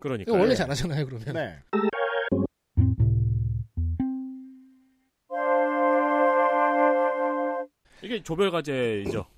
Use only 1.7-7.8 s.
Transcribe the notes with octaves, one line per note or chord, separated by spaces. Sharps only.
G#3 A3 G4 A5 A#5 E6
A#4 C#5 F5 G5 G#5
G2 F#3 G#3 C4 C#4
F2 A2 A#3 C4
C#2 A2 C3
E2
C4
D4 C5 F5 C6